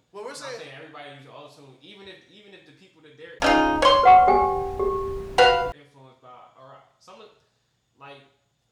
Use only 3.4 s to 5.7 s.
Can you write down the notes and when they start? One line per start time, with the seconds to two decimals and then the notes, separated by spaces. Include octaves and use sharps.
3.42 C#3 D#4 F4
3.82 C#5 C6
4.03 B4 F#5 C#6
4.28 G4 G5 G#5
4.79 G4
5.38 F#4 B4 F5